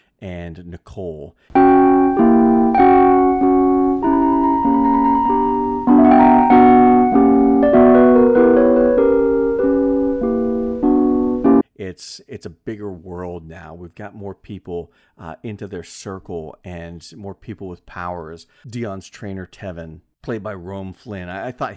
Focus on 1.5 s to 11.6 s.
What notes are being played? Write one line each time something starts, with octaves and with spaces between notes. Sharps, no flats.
C#4 F#4 G5
A#3 E4 G4
G5
C#4 F#4 F#5
C#4 F#4
C#4 E4 G4 A#5
B5
A#5
B5
A#5
B5
A#3 C#4 G4 A#5
B5
A#5
B5
A#5
B5
B3 D4 G4 A#5
B3 D4 F#4 B5
E5
F#5
G5
A#5
B3 D4 F#4 F#5
A#3 C#4 G4
D5
B3 F#4 E5
B4
A#4
B3 E4 G4 B4
C#5
B4
C#4 G4 A#4
C#4 G4 B4
A#3 E4 G4
B3 D4 F#4
A#3 C#4 E4 G4